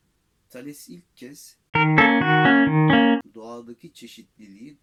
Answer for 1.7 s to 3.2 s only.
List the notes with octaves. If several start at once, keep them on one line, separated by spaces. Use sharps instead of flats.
D#3 A#4
A#3 C#4 A4
D#3 F#4
A#3 C#4
D#3
A#3 C#4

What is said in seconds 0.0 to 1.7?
Thales ilk kez